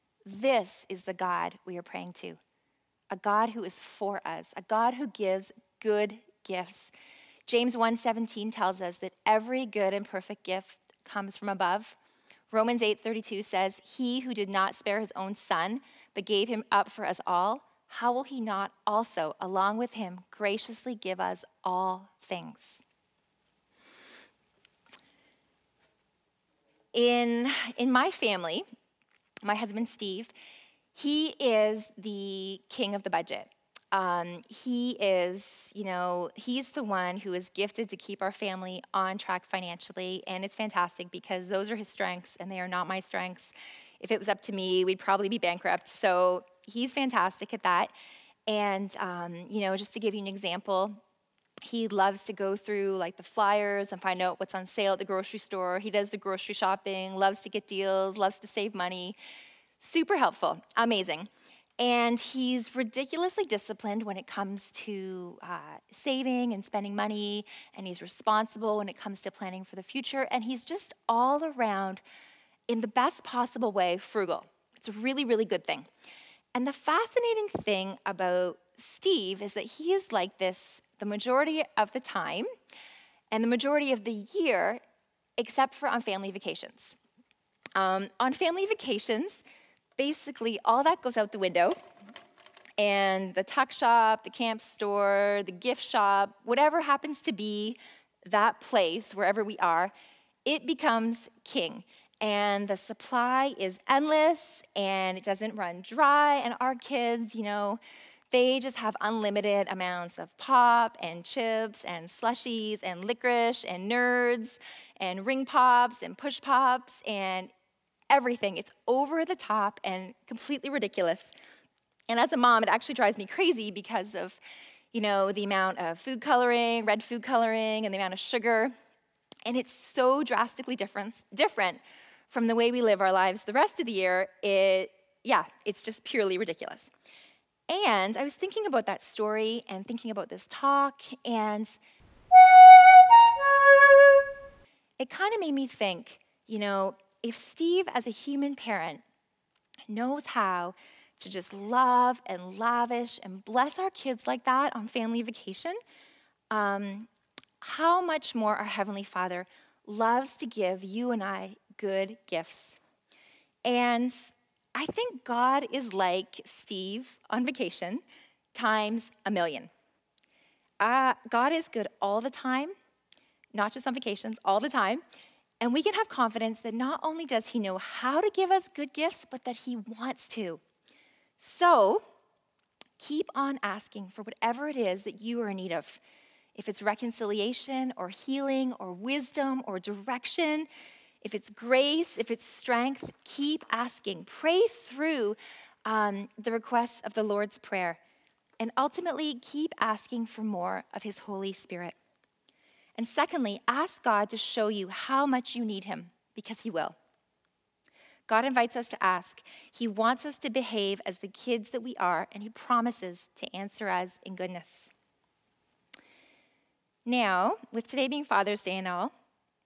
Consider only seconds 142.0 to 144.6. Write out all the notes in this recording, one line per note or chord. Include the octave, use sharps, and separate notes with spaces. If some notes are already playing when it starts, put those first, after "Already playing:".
F#5
A#5
C#5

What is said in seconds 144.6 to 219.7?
it kind of made me think, you know, if Steve, as a human parent, knows how to just love and lavish and bless our kids like that on family vacation, um, how much more our Heavenly Father loves to give you and I good gifts. And I think God is like Steve on vacation times a million. Uh, God is good all the time, not just on vacations, all the time. And we can have confidence that not only does He know how to give us good gifts, but that He wants to. So keep on asking for whatever it is that you are in need of. If it's reconciliation or healing or wisdom or direction, if it's grace, if it's strength, keep asking. Pray through um, the requests of the Lord's Prayer. And ultimately, keep asking for more of His Holy Spirit. And secondly, ask God to show you how much you need Him, because He will. God invites us to ask. He wants us to behave as the kids that we are, and He promises to answer us in goodness. Now, with today being Father's Day and all,